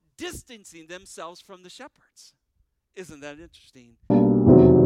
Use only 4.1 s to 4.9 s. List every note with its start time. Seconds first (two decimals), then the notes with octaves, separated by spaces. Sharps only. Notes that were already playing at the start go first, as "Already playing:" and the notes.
Already playing: B1 B2 G3 A#3 D4
4.46 F1 E2 C3 D#3 F#3